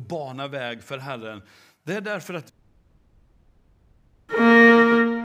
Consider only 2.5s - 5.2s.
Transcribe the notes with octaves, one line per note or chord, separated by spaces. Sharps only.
A#3 A#4